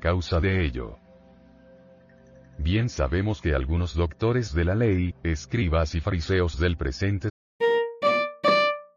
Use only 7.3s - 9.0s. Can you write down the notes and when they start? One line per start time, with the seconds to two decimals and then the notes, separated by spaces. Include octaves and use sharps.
7.61 A#4
8.03 D5
8.44 D5